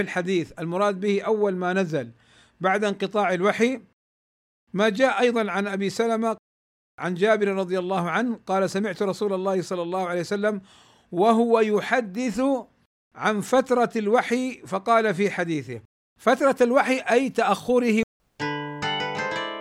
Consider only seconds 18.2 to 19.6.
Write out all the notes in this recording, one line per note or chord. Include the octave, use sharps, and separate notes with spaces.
D3 B4
G3 A4 F5 F#5
B4
G#3 A4 C5
E4 D5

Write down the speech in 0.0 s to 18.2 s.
الحديث المراد به أول ما نزل بعد انقطاع الوحي ما جاء أيضا عن أبي سلمة عن جابر رضي الله عنه قال سمعت رسول الله صلى الله عليه وسلم وهو يحدث عن فترة الوحي فقال في حديثه. فترة الوحي أي تأخره